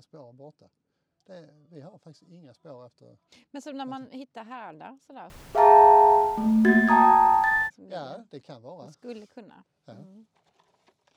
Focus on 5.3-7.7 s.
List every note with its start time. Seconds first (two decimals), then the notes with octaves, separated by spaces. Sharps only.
5.55 G#4 E5 F5 G5 A5 A#5
6.37 A3
6.65 A#3 F#4 G#6 A6
6.88 G5 A5 A#5 D#6 G#6
7.44 A6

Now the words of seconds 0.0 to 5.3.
spåren borta. Det, vi har faktiskt inga spår efter... Men så när man hittar härdar sådär